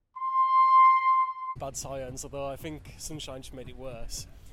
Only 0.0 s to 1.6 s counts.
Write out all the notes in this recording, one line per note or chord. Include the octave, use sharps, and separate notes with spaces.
C6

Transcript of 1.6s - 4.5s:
bad science, although I think Sunshine just made it worse.